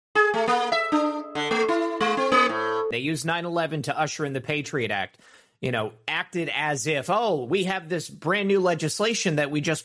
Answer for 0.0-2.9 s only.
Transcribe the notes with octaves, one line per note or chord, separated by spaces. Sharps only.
G#4
A3
A#3
E5
D4
D3
A3
E4
G#3
C4
A#3
A2